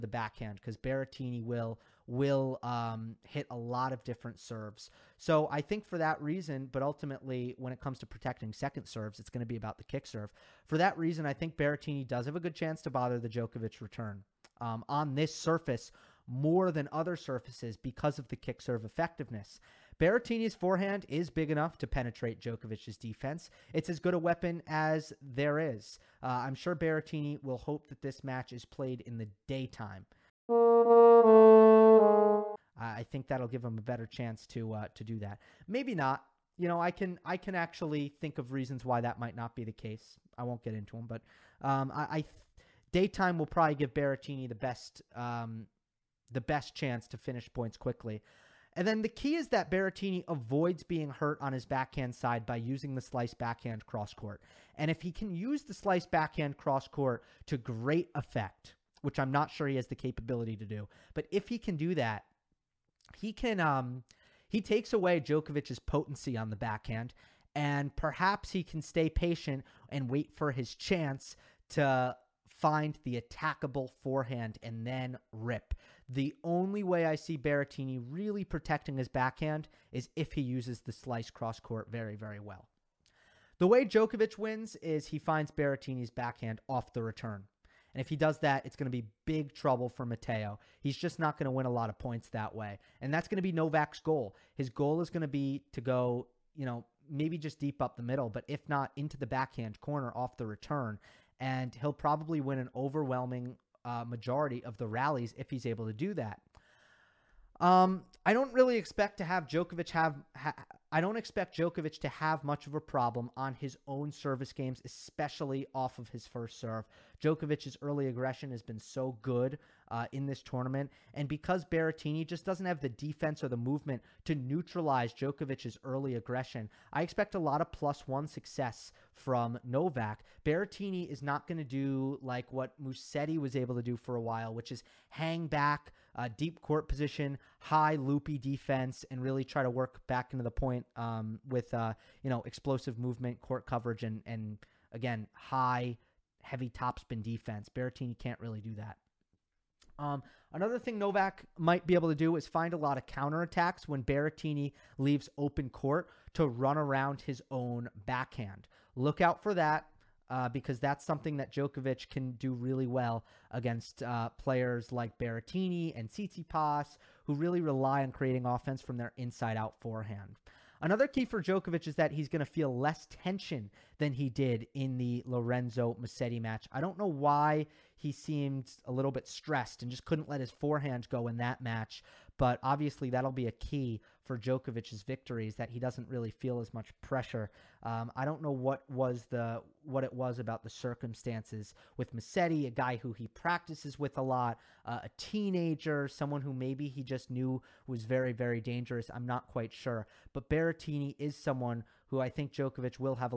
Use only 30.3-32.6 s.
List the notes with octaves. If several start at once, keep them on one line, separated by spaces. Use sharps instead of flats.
A#3
A#3
A3
G#3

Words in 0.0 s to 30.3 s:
the backhand because Berrettini will will um, hit a lot of different serves. So I think for that reason, but ultimately when it comes to protecting second serves, it's going to be about the kick serve. For that reason, I think Berrettini does have a good chance to bother the Djokovic return um, on this surface more than other surfaces because of the kick serve effectiveness. Berrettini's forehand is big enough to penetrate Djokovic's defense. It's as good a weapon as there is. Uh, I'm sure Berrettini will hope that this match is played in the daytime.